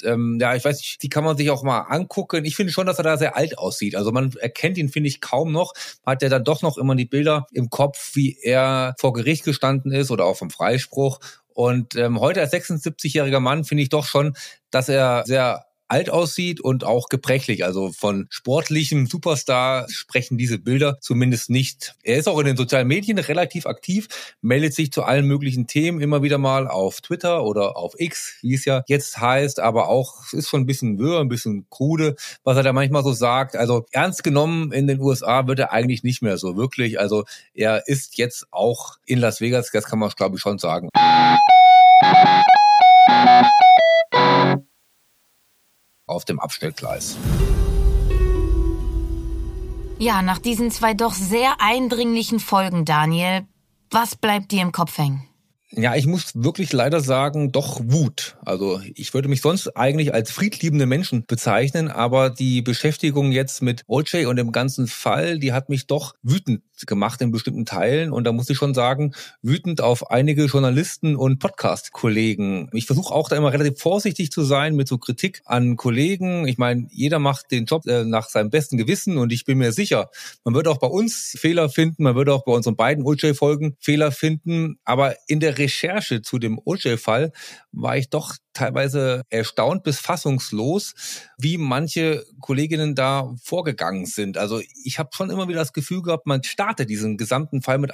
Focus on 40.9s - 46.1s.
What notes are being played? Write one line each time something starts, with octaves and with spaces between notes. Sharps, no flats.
C#3 E3 B3 G#5
F#5
E2 C#3 F#3 G#5
F#5
G#5
F#5
G#5
F#5
B2 F#3 B3 G#5
F#5
G#5
F#5
E5
C#3 F#3 C#4 B4